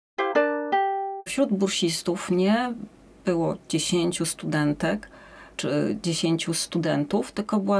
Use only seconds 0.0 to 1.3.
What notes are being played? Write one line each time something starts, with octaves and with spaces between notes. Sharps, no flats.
E4 G4 C5 F5
D4 A#4 D5 A5
G4